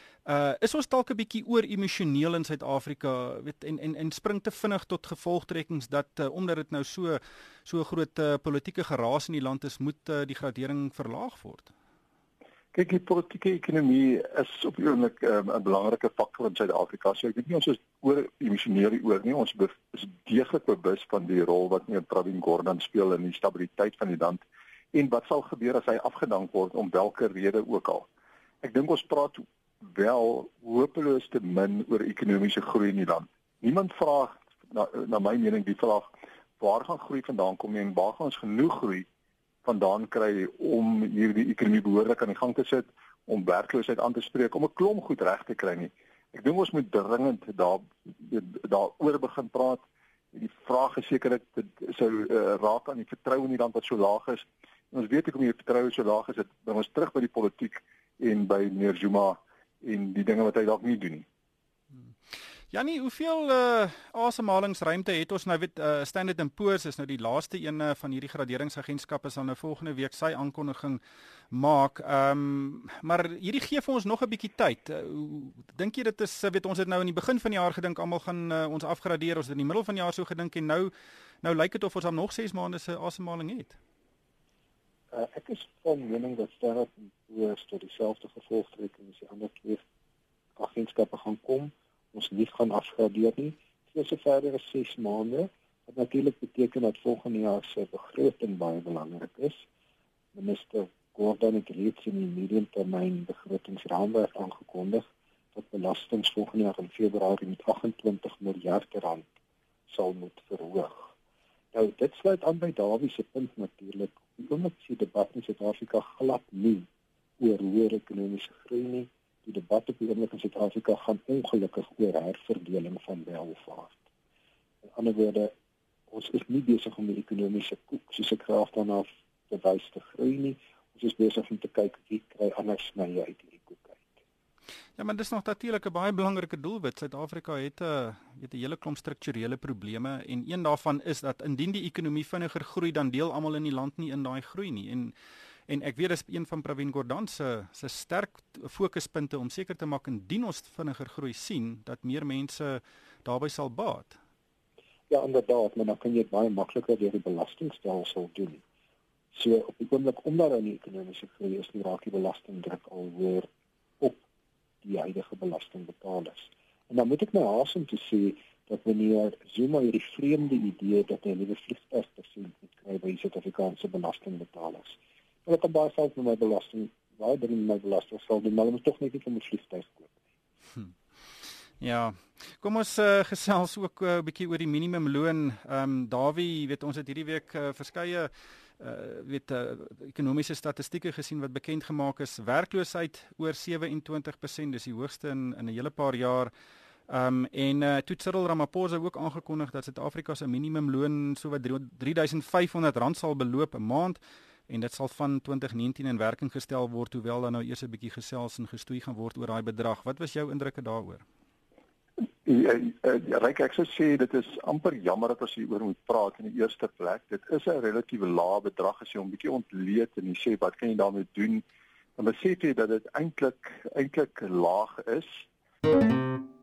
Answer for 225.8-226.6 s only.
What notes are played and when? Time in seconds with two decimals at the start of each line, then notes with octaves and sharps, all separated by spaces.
225.84 D#3
225.92 C#4
226.01 A3
226.10 C3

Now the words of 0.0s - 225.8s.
Uh is ons dalk 'n bietjie oor emosioneel in Suid-Afrika, weet en en en spring te vinnig tot gevolgtrekkings dat uh, omdat dit nou so so groot uh, politieke geraas in die land is, moet uh, die gradering verlaag word. Kyk, die politieke ekonomie is op die oomblik um, 'n belangrike faktor in Suid-Afrika. So ek dink nie ons is oor emosioneel oor nie. Ons is deeglik bewus van die rol wat meneer Pravin Gordhan speel in die stabiliteit van die land en wat sal gebeur as hy afgedank word om watter rede ook al. Ek dink ons praat wel hopeloos te min oor ekonomiese groei in die land. Niemand vra na na my mening die vraag waar gaan groei vandaan kom en waar gaan ons genoeg groei vandaan kry om hierdie ekonomie behoorlik aan die gang te sit om werkloosheid aan te spreek om 'n klomp goed reg te kry nie. Ek dink ons moet dringend daar daaroor begin praat. Die vraag is sekerlik sou uh, raak aan die vertroue in die land wat so laag is. En ons weet ek om die vertroue so laag is, dit bring ons terug by die politiek en by meneer Zuma en die dinge wat hy dalk nie doen nie. Hmm. Jannie, hoeveel uh asemhalingsruimte het ons nou weet uh Standard & Poor's is nou die laaste een van hierdie graderingsagentskappe sal nou volgende week sy aankondiging maak. Ehm um, maar hierdie gee vir ons nog 'n bietjie tyd. Uh, dink jy dit is weet ons het nou aan die begin van die jaar gedink almal gaan uh, ons afgradeer, ons het in die middel van die jaar so gedink en nou nou lyk dit of ons al nog 6 maande se asemhaling het. Uh, ek is van mening dat Standard & Poor's tot dieselfde gevolgtrekking as die ander twee agentskappe gaan kom ons nie gaan afgradeer nie. Vir so verder as 6 maande wat natuurlik beteken dat volgende jaar se begroting baie belangrik is. Minister Gordon het reeds in die mediumtermyn begrotingsraamwerk aangekondig dat belastings volgende jaar in Februarie met 28 miljard rand sal moet verhoog. Nou dit sluit aan by Dawie se punt natuurlik. Die oomblik se debat in Suid-Afrika glad nie oor hoër ekonomiese groei nie die debat op die oomblik in Suid-Afrika gaan ongelukkig oor herverdeling van welvaart. In ander woorde, ons is nie besig om die ekonomiese koek soos ek graag daarna verwys te groei nie. Ons is besig om te kyk wie kry anders snye uit die koek uit. Ja, maar dis nog natuurlik 'n baie belangrike doelwit. Suid-Afrika het 'n uh, weet 'n hele klomp strukturele probleme en een daarvan is dat indien die ekonomie vinniger groei, dan deel almal in die land nie in daai groei nie. En En ek weet dis een van Pravin Gordhan se se sterk fokuspunte om seker te maak indien ons vinniger groei sien dat meer mense daarbey sal baat. Ja, inderdaad, maar dan kan jy dit baie makliker deur die belastingstelsel doen. So op die oomblik omdat daar nie ekonomiese groei is nie, raak die belastingdruk al hoër op die huidige belastingbetalers. En dan moet ek my haas om te sê dat wanneer Zuma hierdie vreemde idee dat hy nuwe vliegtuig persent moet kry by Suid-Afrikaanse belastingbetalers. Hulle kan baie geld met my belasting, baie dring my belasting sal doen, maar hulle moet tog net nie 'n vliegtuig koop. Hm. Ja. Kom ons uh, gesels ook 'n uh, bietjie oor die minimumloon. Ehm um, Dawie, weet ons het hierdie week uh, verskeie uh weet uh, ekonomiese statistieke gesien wat bekend gemaak is werkloosheid oor 27%, dis die hoogste in in 'n hele paar jaar. Ehm um, en uh, toe Cyril Ramaphosa ook aangekondig dat Suid-Afrika se minimumloon so wat 3500 rand sal beloop 'n maand en dit sal van 2019 in werking gestel word hoewel dan nou eers 'n bietjie gesels en gestoei gaan word oor daai bedrag. Wat was jou indrukke daaroor? Ja, Ryk, ek sou sê dit is amper jammer dat ons hieroor moet praat in die eerste plek. Dit is 'n relatief lae bedrag as jy hom bietjie ontleed en jy sê wat kan jy daarmee doen? Dan besef jy dat dit eintlik eintlik laag is